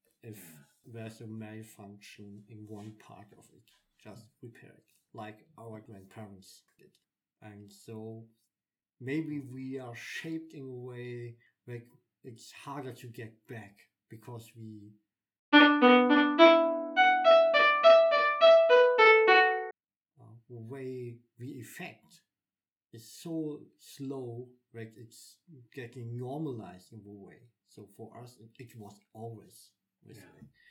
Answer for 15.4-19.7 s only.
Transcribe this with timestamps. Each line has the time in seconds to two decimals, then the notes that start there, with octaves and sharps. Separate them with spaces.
15.53 D4
15.82 B3
16.10 D4
16.39 E4
16.97 F#5
17.25 E5
17.54 D5
17.84 E5
18.12 D5
18.41 E5
18.70 B4
18.98 A4
19.27 F#4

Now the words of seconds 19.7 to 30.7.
uh, the way we effect is so slow that it's getting normalized in a way. So for us, it, it was always this Yeah. way.